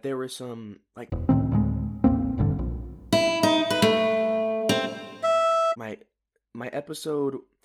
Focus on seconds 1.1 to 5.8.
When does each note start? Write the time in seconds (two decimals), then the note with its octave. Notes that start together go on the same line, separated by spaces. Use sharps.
1.12 E1
1.29 C#2 A2 D#3 C4
1.52 D2 A2 G#3
2.04 A1 D#2 A#3 C4
2.38 E1 A1 G2 D3
2.59 A#1
3.13 E4
3.43 D#4
3.70 B4
3.82 A3
4.69 C4
5.23 E5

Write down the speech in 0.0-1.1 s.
there were some like